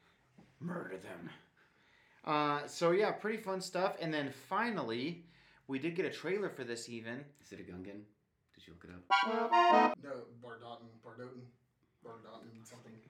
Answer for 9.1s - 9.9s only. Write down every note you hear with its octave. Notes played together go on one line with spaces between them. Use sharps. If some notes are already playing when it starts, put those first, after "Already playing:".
G5 B5 C#6 F6
A3 A#3
F4 A#5
A3 B3 D#4 D#5